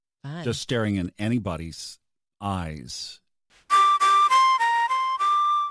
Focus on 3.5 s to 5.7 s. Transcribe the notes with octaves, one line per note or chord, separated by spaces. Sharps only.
D6
D6
C6
A#5
C6
D6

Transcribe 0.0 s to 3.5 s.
Fun. Just staring in anybody's eyes